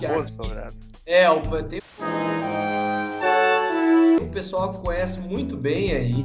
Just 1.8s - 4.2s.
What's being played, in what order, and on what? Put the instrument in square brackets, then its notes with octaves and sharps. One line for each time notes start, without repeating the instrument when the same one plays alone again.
[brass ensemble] A#1 E3 G#3 D#4 G#4
G#2 G5
F#4 A4 C#5 F#5 A5
E4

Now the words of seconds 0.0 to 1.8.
que Famoso, aqui- sobrado. É, tem